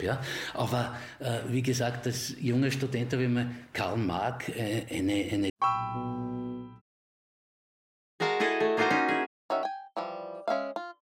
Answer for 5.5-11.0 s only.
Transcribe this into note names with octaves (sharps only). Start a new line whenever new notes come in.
B1 A#2 G5 B5 C#6 E6
B2
G#3 F#4 A#4 F5 A5 A#5
E4 G#4 A4 D#5
A3
A#3 D#4 F4 F#4 C5 A#5
C#4 D#4
E4 G#4
D#3 C#4 F#4 E5
G5 G#5
E3 F3 G3
G#3 C#4 E5 F5
F4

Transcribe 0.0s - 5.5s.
Ja? Aber äh, wie gesagt, als junger Student habe ich mir Karl Marx, äh, eine, eine